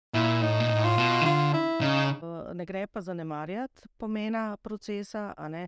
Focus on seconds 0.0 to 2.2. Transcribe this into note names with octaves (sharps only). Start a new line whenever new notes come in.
A#2 E4
A2 D#4
A#2
A2
F4
B2
D#3
D3 F4
E4
C#3 D#4